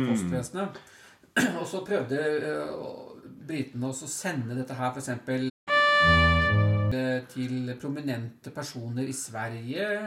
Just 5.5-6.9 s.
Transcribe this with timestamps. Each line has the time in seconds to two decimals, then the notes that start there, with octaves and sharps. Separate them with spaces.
5.70 D5
6.04 E2
6.48 G#2